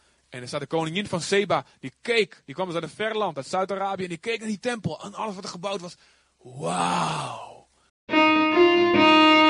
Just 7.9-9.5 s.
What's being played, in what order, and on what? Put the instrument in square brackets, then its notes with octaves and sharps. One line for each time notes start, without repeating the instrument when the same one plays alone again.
[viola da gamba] D#4
F4
D#4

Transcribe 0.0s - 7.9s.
En er staat de koningin van Seba, die keek, die kwam dus uit een ver land, uit Zuid-Arabië, en die keek naar die tempel en alles wat er gebouwd was. Wauw!